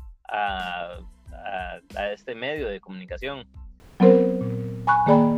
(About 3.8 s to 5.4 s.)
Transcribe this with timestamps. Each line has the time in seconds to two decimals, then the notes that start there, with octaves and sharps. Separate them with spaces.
4.00 F#3 B3 C4 A#4 C5
4.41 A#2
4.87 G#5 B5 C#6 F#6
5.06 D#3 A#3 G#4 D5 G5 B5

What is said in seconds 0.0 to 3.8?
a, este medio de comunicación.